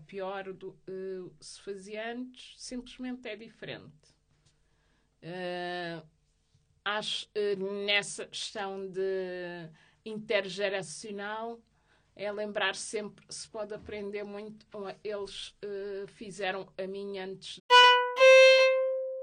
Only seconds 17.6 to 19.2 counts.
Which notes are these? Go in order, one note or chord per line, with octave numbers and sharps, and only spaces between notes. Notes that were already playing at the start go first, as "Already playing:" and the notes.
B4
C5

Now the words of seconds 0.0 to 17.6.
pior do uh, se fazia antes, simplesmente é diferente. Uh, acho uh, nessa questão de intergeracional é lembrar sempre se pode aprender muito. Eles uh, fizeram a mim antes